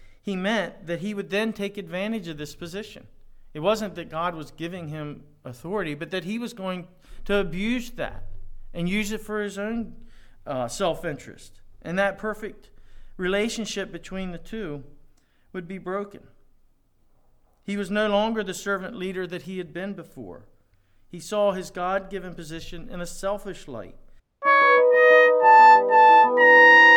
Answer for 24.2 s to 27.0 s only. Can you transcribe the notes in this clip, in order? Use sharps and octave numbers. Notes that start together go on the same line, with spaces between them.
D#4 C#5
B4
D#4
B4 D#5
D#4
D#4
G3 A5
B3
G3
A4 A5
E4
B3
D4 A#5
C5
B3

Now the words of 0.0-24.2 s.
he meant that he would then take advantage of this position. It wasn't that God was giving him authority, but that he was going to abuse that and use it for his own uh, self interest. And that perfect relationship between the two would be broken. He was no longer the servant leader that he had been before. He saw his God given position in a selfish light,